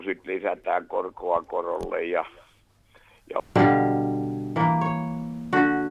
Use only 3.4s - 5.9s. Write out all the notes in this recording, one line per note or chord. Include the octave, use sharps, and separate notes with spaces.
B2 D3 G3 F5
E3 A#3
C#5
D3 F#4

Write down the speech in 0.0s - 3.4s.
sitten lisätään korkoa korolle ja, ja